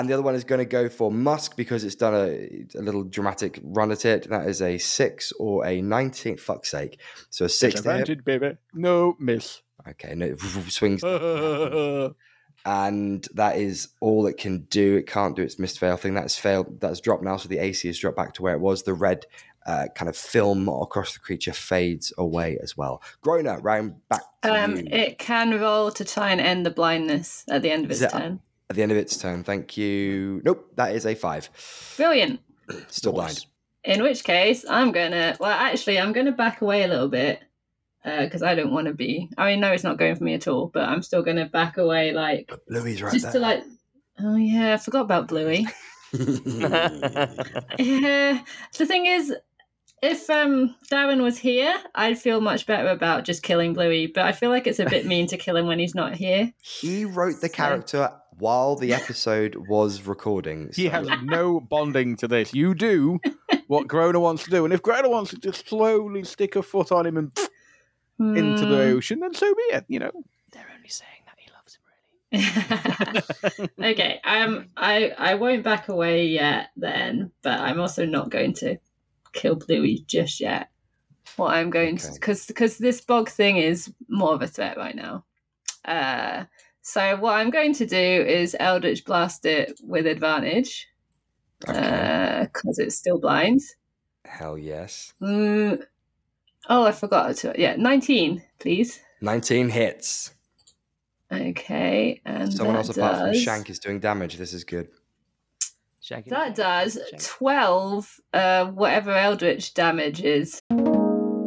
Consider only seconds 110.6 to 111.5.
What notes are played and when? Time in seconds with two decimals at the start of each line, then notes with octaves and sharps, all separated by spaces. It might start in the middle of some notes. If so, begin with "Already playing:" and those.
110.71 A#3
110.78 C#4
110.86 D#4
110.94 G#3